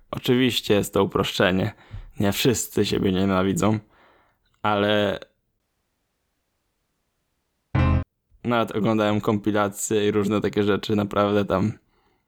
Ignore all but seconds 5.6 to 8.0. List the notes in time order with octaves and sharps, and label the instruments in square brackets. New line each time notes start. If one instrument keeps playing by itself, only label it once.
[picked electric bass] E1 C3 [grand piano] G#2 C4